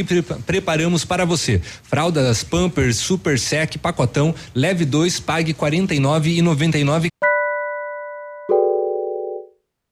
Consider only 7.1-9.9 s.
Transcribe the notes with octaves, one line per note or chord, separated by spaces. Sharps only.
D5 B5 F#6 B6
F#4 G#4 A4 B4 D5 G5